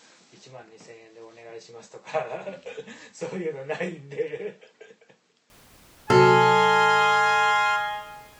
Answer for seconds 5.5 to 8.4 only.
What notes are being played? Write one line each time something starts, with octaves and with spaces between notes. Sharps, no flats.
C3 F#3 F#4 A4 D#5 G#5 C6 F6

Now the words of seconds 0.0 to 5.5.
1万2000円でお願いしますとか そういうのないんで